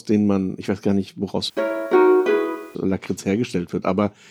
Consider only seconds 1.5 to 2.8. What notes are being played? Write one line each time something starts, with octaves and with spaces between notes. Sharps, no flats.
E4 A#4 C#5
D#4 F#4 A#4
E4 G#4 B4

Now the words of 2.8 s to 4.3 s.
Lakritz hergestellt wird, aber